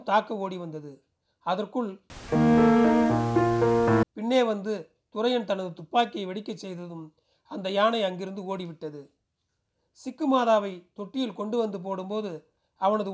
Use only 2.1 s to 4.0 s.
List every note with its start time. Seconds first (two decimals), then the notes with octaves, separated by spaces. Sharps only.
2.32 D#3 A#3
2.58 A4
2.84 D#4
3.09 A#2
3.36 F4
3.61 A#3
3.88 A2